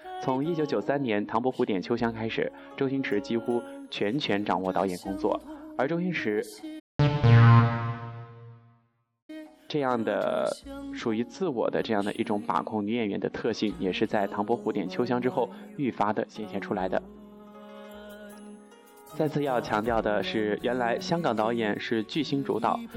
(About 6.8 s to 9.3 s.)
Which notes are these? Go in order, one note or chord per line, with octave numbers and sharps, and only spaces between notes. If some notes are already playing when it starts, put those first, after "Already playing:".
D3
A#2